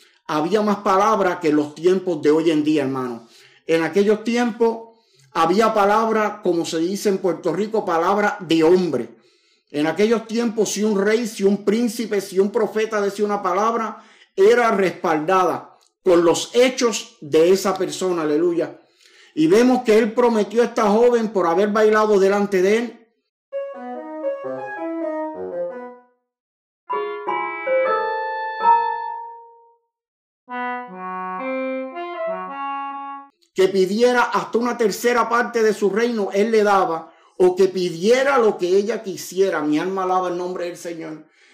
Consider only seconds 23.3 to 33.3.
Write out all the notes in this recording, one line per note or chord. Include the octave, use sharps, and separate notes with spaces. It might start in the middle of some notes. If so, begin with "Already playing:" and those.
C#5
B3
D#4
C#5
C3
G#5
E4
D#4
F#2
F3
B3
F4 G#4 B5
E4 F4 G#5 C6
C5
A4 A#4 D#5 A5
A#4 A#5
B3
F#3
C4
F4
E5
F#3
C#4
C#4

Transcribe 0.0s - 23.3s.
había más palabra que los tiempos de hoy en día, hermano. En aquellos tiempos había palabra, como se dice en Puerto Rico, palabra de hombre. En aquellos tiempos, si un rey, si un príncipe, si un profeta decía una palabra, era respaldada con los hechos de esa persona, aleluya. Y vemos que él prometió a esta joven por haber bailado delante de él